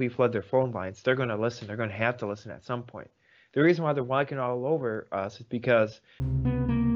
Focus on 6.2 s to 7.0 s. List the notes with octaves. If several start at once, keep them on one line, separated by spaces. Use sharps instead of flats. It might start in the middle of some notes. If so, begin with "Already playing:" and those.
Already playing: C#2 C3
B3
A#3